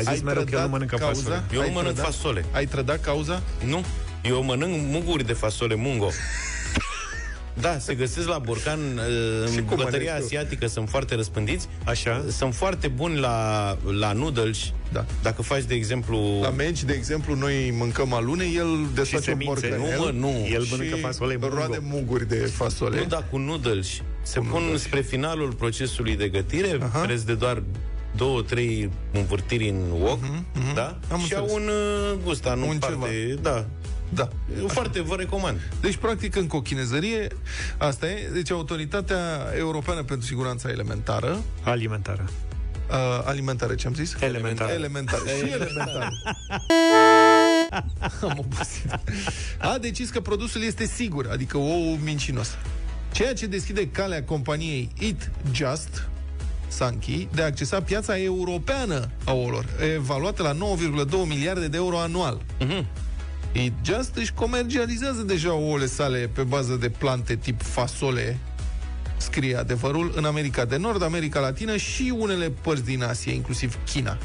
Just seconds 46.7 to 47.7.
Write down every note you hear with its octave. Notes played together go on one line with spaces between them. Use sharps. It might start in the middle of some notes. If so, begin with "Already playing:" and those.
Already playing: E4
A4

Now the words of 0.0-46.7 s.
A Ai zis mereu că el nu trădat mănâncă cauza? fasole. Eu Ai nu mănânc trădat? fasole. Ai trădat cauza? Nu. Eu mănânc munguri de fasole mungo. Da, se găsesc la borcan uh, în cum bucătăria alegi tu? asiatică, sunt foarte răspândiți. Așa. Sunt foarte buni la, la noodles. Da. Dacă faci, de exemplu... La meci, de exemplu, noi mâncăm alune, el desface un semințe. borcanel Nu, mă, nu. El și mănâncă fasole mungo. roade muguri de fasole. Nu, dar cu noodles. Se Cu pun noodles. spre finalul procesului de gătire, Aha. preț de doar două, trei învârtiri în wok, da? Am și au înțeles. un uh, gust anul Un parte, da. Da. Foarte vă recomand. Deci, practic, în cochinezărie, asta e. Deci, Autoritatea Europeană pentru Siguranța Elementară, Alimentară. uh, alimentară, ce am zis? Elementară. Elementară. Și elementară.